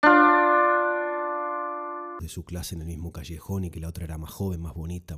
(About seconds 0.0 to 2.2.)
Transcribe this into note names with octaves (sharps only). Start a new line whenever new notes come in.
D4 F4